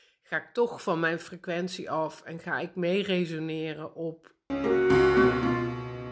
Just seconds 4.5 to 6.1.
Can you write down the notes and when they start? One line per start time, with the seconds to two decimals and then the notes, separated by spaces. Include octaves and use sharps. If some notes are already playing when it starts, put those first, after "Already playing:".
Already playing: C#2 C#4
4.63 A#3 F#4 G#4
4.90 C#2
5.17 B2
5.43 B2 F4